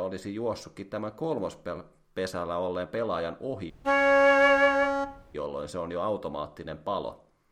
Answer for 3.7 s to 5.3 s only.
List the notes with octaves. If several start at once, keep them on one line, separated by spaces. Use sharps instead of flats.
C#4 C#5